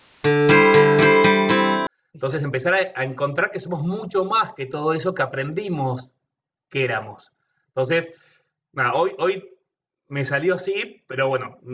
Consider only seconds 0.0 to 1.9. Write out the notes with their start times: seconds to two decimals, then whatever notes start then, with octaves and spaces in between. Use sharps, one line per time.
0.24 D3
0.49 G3 E4 C5
0.74 D3
0.99 G3 E4 C5
1.24 G3
1.49 C4 E4